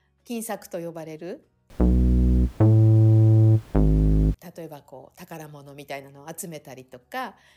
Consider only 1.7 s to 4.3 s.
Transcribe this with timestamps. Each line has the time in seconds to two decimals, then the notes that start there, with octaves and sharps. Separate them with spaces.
1.80 B1
2.60 A2
3.75 G#1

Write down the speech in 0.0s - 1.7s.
金策と呼ばれる